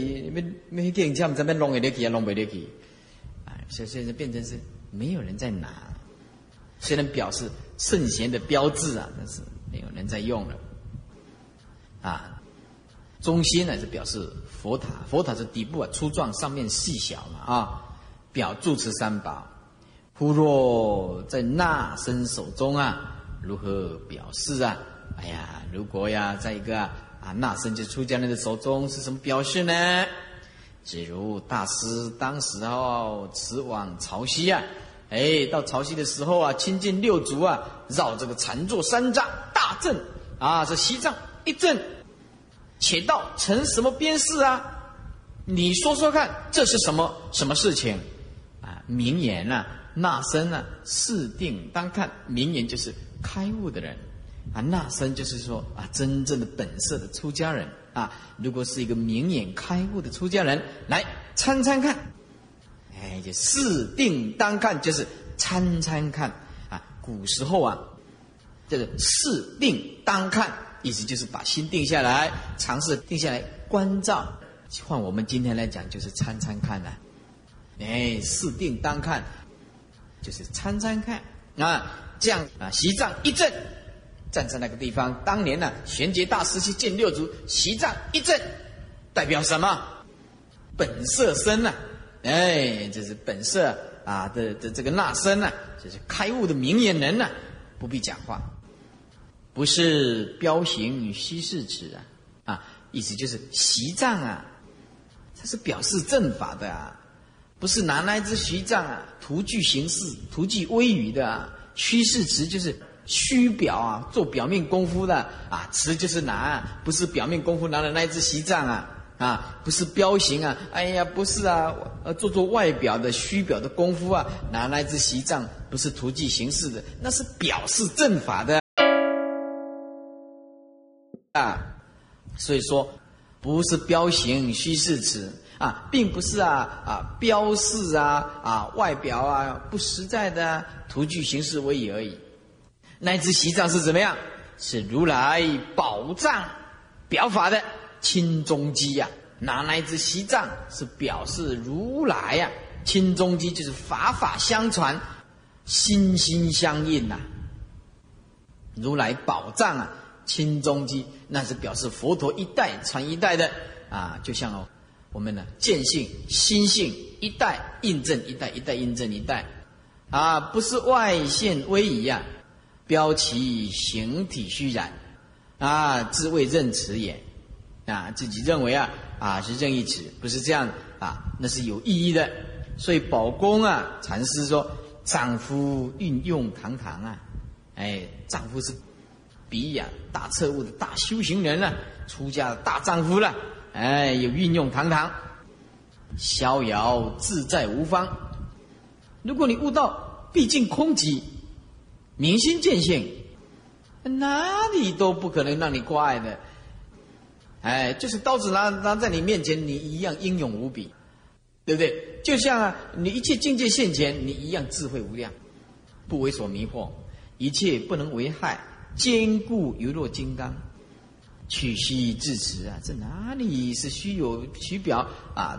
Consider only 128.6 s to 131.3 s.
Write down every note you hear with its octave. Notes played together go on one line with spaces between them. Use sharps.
C#4 E4 D5 F5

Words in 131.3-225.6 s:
啊。所以说，不是彪形虚饰词啊，并不是啊啊标示啊啊外表啊不实在的图具形式为已而已。那只席杖是怎么样？是如来宝藏表法的清中基呀！拿来自西藏是表示如来呀，清中基就是法法相传，心心相印呐。如来宝藏啊，清中基那是表示佛陀一代传一代的啊，就像我们呢见性心性一代印证一代，一代印证一代啊，不是外现威仪呀，标其形体虚然啊，自谓认词也啊，自己认为啊啊是任意词，不是这样啊，那是有意义的。所以宝公啊禅师说，丈夫运用堂堂啊。哎，丈夫是比呀大彻悟的大修行人了，出家的大丈夫了。哎，有运用堂堂，逍遥自在无方。如果你悟到毕竟空寂，明心见性，哪里都不可能让你挂碍的。哎，就是刀子拿拿在你面前，你一样英勇无比，对不对？就像啊，你一切境界现前，你一样智慧无量，不为所迷惑。一切不能为害，坚固犹若金刚。取虚至持啊，这哪里是虚有虚表啊？